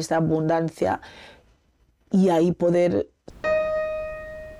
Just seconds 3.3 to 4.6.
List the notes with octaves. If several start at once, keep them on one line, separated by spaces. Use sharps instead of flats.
D#5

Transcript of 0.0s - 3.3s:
esta abundancia y ahí poder